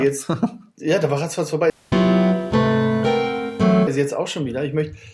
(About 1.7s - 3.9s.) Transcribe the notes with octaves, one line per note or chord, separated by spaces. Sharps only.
F#3 B3 E4 F4 G4
G#2 C3 A3 B4
C4 A#4 F#5 G5
E3 F#3 A3 C4